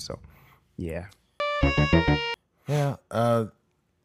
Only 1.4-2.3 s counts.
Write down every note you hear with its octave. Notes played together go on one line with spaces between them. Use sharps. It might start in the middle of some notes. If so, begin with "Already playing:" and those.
Already playing: D5
C#2 C#3 C#5
D2 D3
E2 E3 A#4
D2 D3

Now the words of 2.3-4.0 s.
Yeah. Uh,